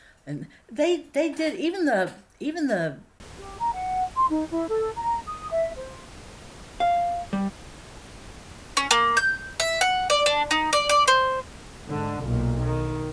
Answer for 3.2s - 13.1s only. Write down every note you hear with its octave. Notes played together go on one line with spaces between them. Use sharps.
G4
A#5
F#5
C6
D#4
E4
A4
A#5
D#6
E5
C5
F5
G3
C#4
A#3
G6
E5
F#5
D5
D4
D#4
D5
D5
C5
G#2 D3
B1 A#2
D#3